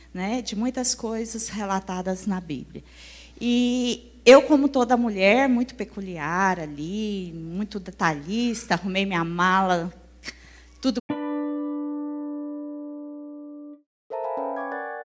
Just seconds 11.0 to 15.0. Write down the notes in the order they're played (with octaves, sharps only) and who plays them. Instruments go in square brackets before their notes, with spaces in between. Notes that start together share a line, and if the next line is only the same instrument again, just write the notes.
[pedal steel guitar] D4 B4 B5
[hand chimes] A4 A#4 C5 E5 A5 A#5
E5 F5 G#5 B5
C#4 B4 C#5 G5 B5
G5 G#5 C#6 D6 G#6
A#4 D5 F#5 F#6 A6